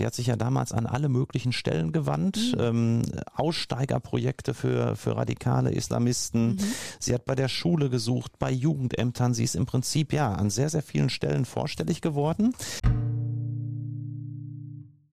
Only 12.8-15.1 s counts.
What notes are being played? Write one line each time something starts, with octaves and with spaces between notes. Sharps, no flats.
A#2 D3